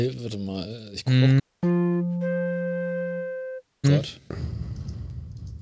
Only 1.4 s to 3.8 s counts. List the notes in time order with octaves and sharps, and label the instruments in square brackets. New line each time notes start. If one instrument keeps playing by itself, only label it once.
[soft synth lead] F3 [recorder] F4
[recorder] C5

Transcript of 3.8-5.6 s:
auch gerade.